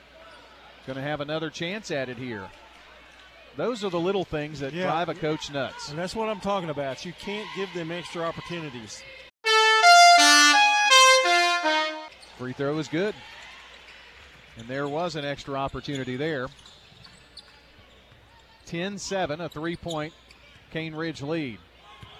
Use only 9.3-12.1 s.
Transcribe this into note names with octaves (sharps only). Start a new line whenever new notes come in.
A4
F5
D4
G#5
C5
F4
D#4